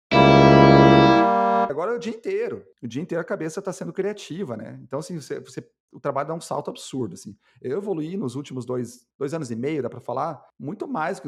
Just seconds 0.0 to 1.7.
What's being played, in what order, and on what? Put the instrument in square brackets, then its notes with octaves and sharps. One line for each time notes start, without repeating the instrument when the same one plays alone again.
[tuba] C#2 [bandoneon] G3 A#3 [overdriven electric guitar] E4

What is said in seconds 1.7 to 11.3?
Agora é o dia inteiro. O dia inteiro a cabeça está sendo criativa, né? Então, assim, você, você o trabalho dá um salto absurdo, assim. Eu evoluí nos últimos dois, dois anos e meio, dá para falar, muito mais que